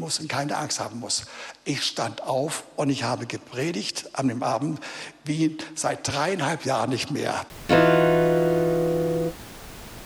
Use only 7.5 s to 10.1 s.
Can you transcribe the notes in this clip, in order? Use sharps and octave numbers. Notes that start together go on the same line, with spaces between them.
E3 D#4 F4 F#4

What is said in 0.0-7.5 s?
muss und keine Angst haben muss. Ich stand auf und ich habe gepredigt an dem Abend wie seit dreieinhalb Jahren nicht mehr.